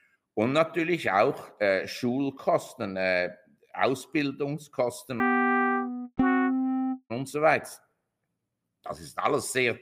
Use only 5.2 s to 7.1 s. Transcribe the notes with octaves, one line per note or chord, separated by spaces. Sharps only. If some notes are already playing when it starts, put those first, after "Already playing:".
Already playing: B3 G4
C4 F#4